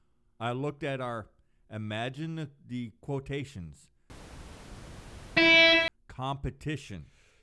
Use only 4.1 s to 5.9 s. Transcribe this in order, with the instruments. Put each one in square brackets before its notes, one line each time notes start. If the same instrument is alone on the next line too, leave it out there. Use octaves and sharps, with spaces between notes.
[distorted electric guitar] E4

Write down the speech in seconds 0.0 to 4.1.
I looked at our, imagine the, the quotations,